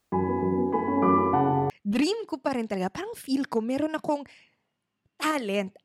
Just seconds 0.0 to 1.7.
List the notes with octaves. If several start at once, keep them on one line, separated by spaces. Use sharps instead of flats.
F#2 G#5 B5
B3
F#2
B3
A3 G#5 B5
C#4
F#2 B5 D6
C#4
C#3 F#5 A5
C#3